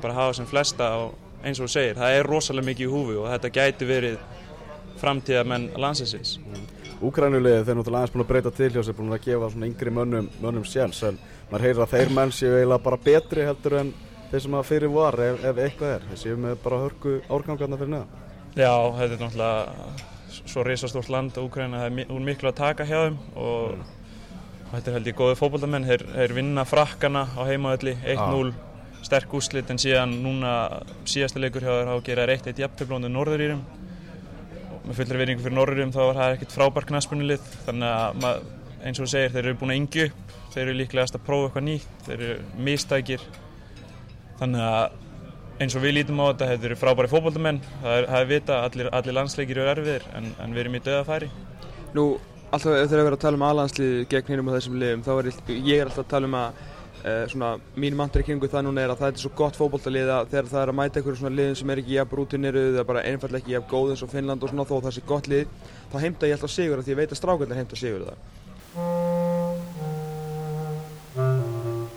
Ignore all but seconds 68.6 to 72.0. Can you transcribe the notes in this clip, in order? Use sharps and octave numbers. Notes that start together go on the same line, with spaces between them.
F3
D#3
C3
A#2
A#2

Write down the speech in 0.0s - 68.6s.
bara hafa sem flesta og eins og segir, það er rosalega mikið í húfi og þetta gæti verið framtíðamenn landsins Úkrænulegið þeir náttúrulega aðeins búin að breyta til hjá sér búin að gefa svona yngri mönnum, mönnum sjans en maður heyrir að þeir menn séu eiginlega bara betri heldur en þeir sem að fyrir var ef, ef eitthvað er, þeir séu með bara hörku árgangarna fyrir neðan. Já, þetta er náttúrulega svo risastórt land og Úkraina, það er úr miklu að taka hjá þeim og, og þetta er held ég góði fótballtamenn, þeir, þeir vinna frakkana á heimaðalli, 1-0 sterk úrslit en síðan núna síðasta leikur hjá þeir hafa að gera 1-1 jafntöflónu norðurýrum og með fullri veringu fyrir norðurýrum þá var það ekkert frábær knaspunnilið þannig að mað, eins og þú segir, þeir eru búin að yngju upp. Þeir eru líklegast að prófa eitthvað nýtt. Þeir eru mistækir. Þannig að eins og við lítum á þetta, þetta eru frábæri fótbollamenn það er, er vita, allir, allir landsleikir eru erfiðir en, en við erum í döðafæri Nú, alltaf ef þeir eru að vera að tala um aðlandslið gegn hinnum og þessum liðum, þá er ég alltaf að tala um að uh, svona, mín mantur í kringu það núna er að það er svo gott fótbolltalið að þegar það er að mæta einhverju svona liðum sem er ekki jafn rútineruð eða bara einfallega ekki jafn góð eins og Finnland og svona þó það sé gott lið, þá heimta ég alltaf sigur af því ég veit að strákvöldar heimta sigur það.